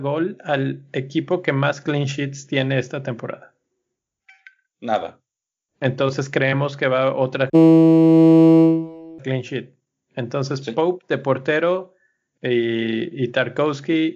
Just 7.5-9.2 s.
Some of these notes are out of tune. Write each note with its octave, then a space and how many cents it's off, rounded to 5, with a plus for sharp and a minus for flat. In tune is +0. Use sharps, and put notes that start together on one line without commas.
E3 -25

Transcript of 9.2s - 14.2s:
clean sheet. Entonces Pope de portero y, y, Tarkowski